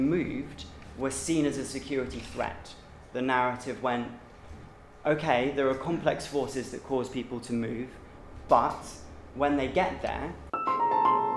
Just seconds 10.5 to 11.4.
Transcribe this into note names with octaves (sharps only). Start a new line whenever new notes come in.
E6
C6
A#5
A5
C6